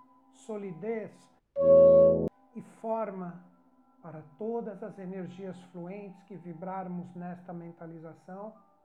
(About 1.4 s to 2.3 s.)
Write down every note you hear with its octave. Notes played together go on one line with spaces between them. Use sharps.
E2 B2 A3 C#5